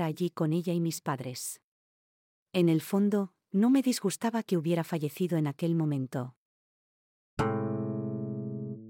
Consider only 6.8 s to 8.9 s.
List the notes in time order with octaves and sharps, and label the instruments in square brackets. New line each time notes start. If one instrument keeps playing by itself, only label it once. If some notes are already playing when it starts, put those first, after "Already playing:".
[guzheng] A2 [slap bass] C3 G#3